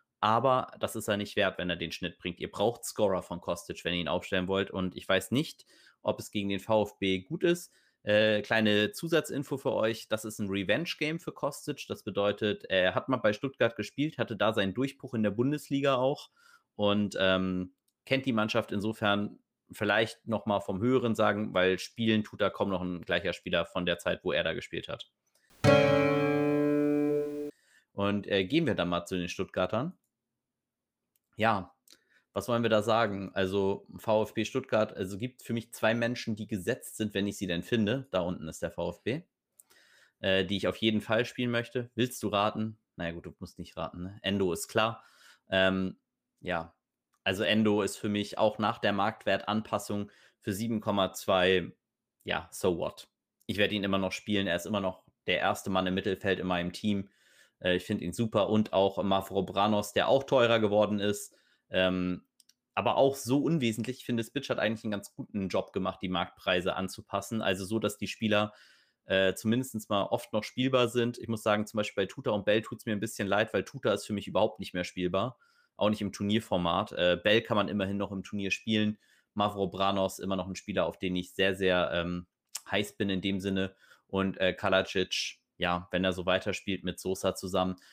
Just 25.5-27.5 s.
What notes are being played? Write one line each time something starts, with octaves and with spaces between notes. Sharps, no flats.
D3 C#4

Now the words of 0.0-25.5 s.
aber das ist er nicht wert, wenn er den Schnitt bringt. Ihr braucht Scorer von Kostic, wenn ihr ihn aufstellen wollt. Und ich weiß nicht, ob es gegen den VfB gut ist. Äh, kleine Zusatzinfo für euch: Das ist ein Revenge-Game für Kostic. Das bedeutet, er hat mal bei Stuttgart gespielt, hatte da seinen Durchbruch in der Bundesliga auch und ähm, kennt die Mannschaft insofern vielleicht noch mal vom Höheren sagen, weil spielen tut da kaum noch ein gleicher Spieler von der Zeit, wo er da gespielt hat.